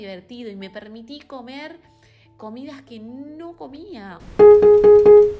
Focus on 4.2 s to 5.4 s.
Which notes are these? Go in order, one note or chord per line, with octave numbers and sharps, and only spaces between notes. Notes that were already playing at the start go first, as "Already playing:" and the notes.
G#4
G#4
G#4
G#4